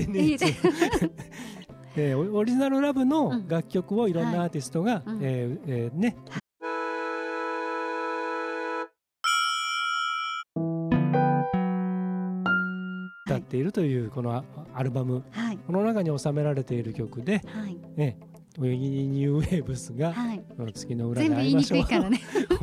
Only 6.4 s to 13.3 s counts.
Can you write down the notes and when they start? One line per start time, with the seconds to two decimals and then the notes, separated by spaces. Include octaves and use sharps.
6.63 E4 A4 B4 G#5
9.24 E6 F6 D7 F#7
10.56 E3
10.92 D3 F3 B3
11.13 B4 G5
11.54 F#3
12.46 F6